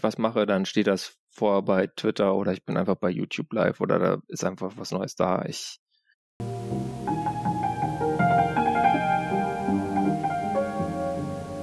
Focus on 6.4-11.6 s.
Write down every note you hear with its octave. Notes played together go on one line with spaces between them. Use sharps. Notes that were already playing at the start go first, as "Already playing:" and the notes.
Already playing: A#2 G3
C2
D#3 G#5
G#5
F1 G#5
G5
D#2 G5
A#4
F1 F5
F5
G5
A#3 G#5
G5
F5
G5
D#4
G3
G2
G5
D#3 F5
G5
F5
G#3
C#5
F2
G1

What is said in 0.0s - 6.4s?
was mache, dann steht das vor bei Twitter oder ich bin einfach bei YouTube live oder da ist einfach was Neues da. Ich